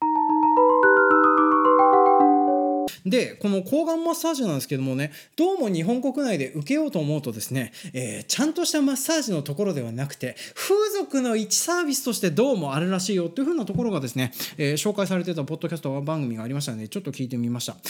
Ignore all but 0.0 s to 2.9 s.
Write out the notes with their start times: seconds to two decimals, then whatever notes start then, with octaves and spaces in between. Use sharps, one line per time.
0.02 D#4 A#5
0.16 A5
0.29 D#4 A#5
0.43 A#5
0.57 B4 B5
0.69 C6
0.83 G4 F#6
0.97 F6
1.10 D#4 E6
1.24 D#6
1.38 D#4 D6
1.52 C#6
1.65 B4 C6
1.79 G5
1.92 G4 F#5
2.06 G5
2.20 D4 F#5
2.48 C#5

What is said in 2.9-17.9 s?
で、この抗がんマッサージなんですけどもね、どうも日本国内で受けようと思うとですね、えー、ちゃんとしたマッサージのところではなくて、風俗の一サービスとしてどうもあるらしいよっていう風なところがですね、えー、紹介されてたポッドキャスト番組がありましたので、ちょっと聞いてみました。